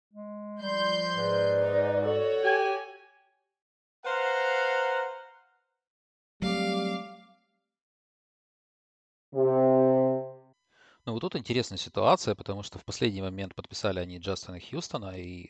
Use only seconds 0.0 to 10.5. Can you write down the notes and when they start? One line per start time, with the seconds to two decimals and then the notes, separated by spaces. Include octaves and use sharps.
0.13 G#3
0.61 F3 G3 C6 G6
1.16 G#2 B4 D5
1.60 D#4
2.03 F#4 A4 C#5
2.43 G4 G#5
4.05 B4 C5 F5 F#5 A#5
6.42 F#3 G3 A3 C4 F5 D6
9.34 C3